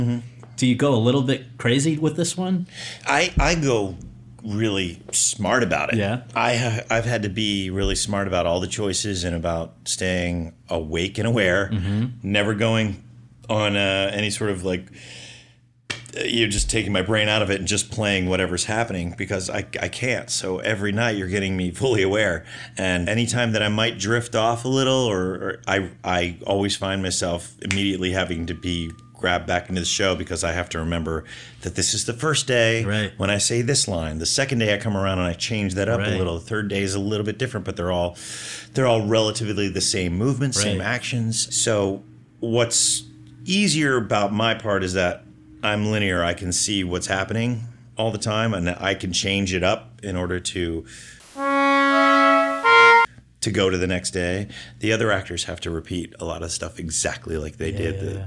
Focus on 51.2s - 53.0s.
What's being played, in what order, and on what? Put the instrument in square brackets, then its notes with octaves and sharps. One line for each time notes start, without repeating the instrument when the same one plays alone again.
[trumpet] C#4
[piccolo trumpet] E5
[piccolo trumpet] A#4 [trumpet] C6